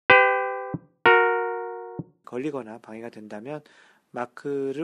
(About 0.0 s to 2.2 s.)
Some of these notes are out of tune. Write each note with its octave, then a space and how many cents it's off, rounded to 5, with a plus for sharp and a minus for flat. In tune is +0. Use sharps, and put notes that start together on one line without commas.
G4 +0 B4 +40
F#4 -20 A#4 -5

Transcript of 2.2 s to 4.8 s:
걸리거나 방해가 된다면 마크를